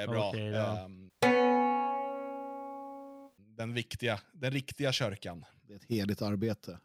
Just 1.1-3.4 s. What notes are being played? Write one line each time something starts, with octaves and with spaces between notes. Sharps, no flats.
B3 C#4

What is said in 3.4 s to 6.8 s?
Den, viktiga, den riktiga kyrkan. Det är ett heligt arbete.